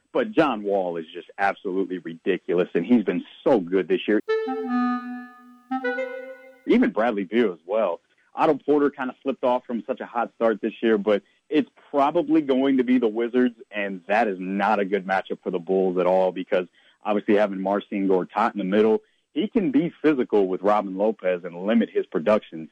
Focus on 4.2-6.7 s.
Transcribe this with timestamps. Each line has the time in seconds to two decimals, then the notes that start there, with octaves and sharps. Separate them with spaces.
4.29 A4
4.47 C4
4.64 B3
5.71 C4
5.84 B4
5.98 C5